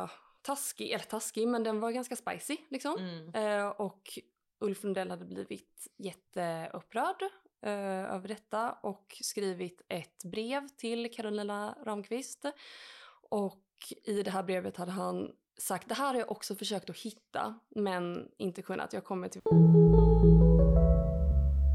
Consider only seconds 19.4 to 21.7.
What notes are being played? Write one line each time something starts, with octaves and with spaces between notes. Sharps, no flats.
A4
E3 G#4
G#4
A1
A4
G#4
E3 G#4
B4
C#2 C#5
E5
C#2
C#2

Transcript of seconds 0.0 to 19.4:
taskig, eller taskig men den var ganska spicy liksom. Mm. Eh, och Ulf Lundell hade blivit jätteupprörd eh, över detta och skrivit ett brev till Carolina Ramqvist. Och i det här brevet hade han sagt, det här har jag också försökt att hitta men inte kunnat, jag kommer till